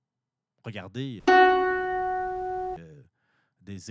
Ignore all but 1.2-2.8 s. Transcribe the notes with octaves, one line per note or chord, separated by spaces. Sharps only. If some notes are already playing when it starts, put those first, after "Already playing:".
F#4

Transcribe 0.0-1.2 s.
Regardez